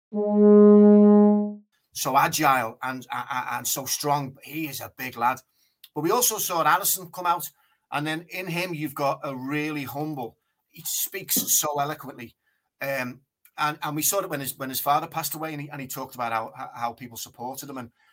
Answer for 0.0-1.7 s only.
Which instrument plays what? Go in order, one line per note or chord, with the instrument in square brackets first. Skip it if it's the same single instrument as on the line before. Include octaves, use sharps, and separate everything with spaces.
[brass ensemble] G#3